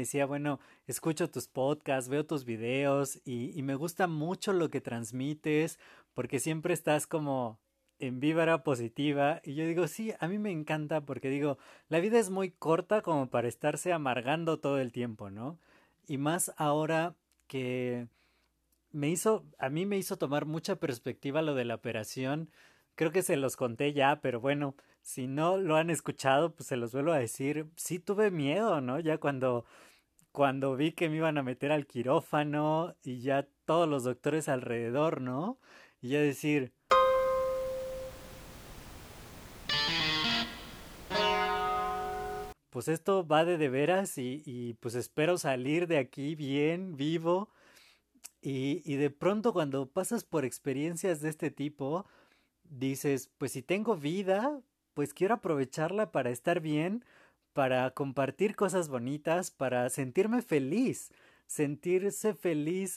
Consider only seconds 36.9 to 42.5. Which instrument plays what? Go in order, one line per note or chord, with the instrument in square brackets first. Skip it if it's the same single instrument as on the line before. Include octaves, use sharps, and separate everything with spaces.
[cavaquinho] C5 D#6
[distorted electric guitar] A4 D5
E3
D#3
A#3 E4
[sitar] F#3 G#3